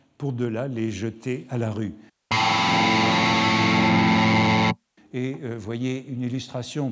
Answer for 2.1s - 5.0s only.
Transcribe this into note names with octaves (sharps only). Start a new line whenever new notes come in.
F2 A2